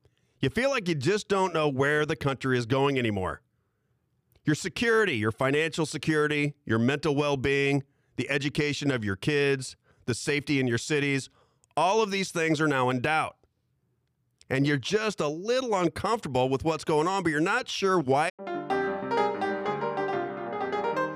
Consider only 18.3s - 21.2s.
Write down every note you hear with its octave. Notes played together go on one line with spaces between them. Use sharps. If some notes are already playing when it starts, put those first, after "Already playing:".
G3
F4
D3
F2 G4
G3
C3
A#4
G3 G#4
G#2
G4
G3
D2 G#4
G3 A#4
D3 G4
G4
C2 F4
G3
F4
A#2
G#4
F2 G4
G#4
G3
A#4
D#3 C5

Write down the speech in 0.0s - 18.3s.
You feel like you just don't know where the country is going anymore. Your security, your financial security, your mental well being, the education of your kids, the safety in your cities, all of these things are now in doubt. And you're just a little uncomfortable with what's going on, but you're not sure why